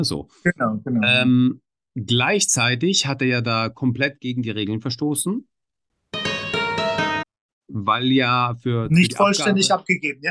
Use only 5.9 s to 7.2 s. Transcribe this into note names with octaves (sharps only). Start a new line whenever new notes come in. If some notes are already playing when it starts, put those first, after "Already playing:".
D#5
C#5
A#4
E5
D#4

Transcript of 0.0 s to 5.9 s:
So. Genau, genau. Ähm, gleichzeitig hat er ja da komplett gegen die Regeln verstoßen,